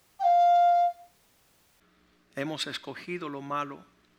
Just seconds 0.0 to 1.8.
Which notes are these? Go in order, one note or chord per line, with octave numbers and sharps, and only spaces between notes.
G5
F5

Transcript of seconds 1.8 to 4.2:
Hemos escogido lo malo,